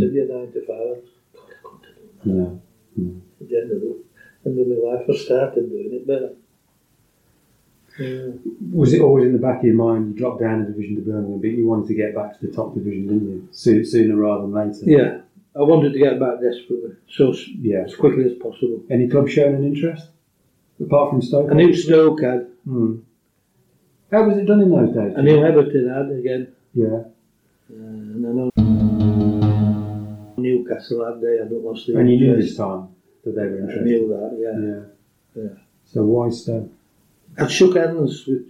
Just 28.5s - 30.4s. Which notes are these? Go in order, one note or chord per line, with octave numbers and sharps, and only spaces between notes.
G#2 A3
G#2
G#2
G#2
G#2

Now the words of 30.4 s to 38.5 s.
Newcastle had. They hadn't lost the And you knew this time that they were I interested. knew that, yeah. Yeah. Yeah. So why Stoke? I shook hands with